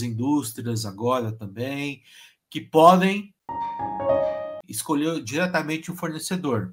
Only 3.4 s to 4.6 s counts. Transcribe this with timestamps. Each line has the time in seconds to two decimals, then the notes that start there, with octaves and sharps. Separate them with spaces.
3.49 A#5
3.79 G#5
4.00 C#5
4.09 D#5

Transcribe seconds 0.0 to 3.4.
indústrias agora também, que podem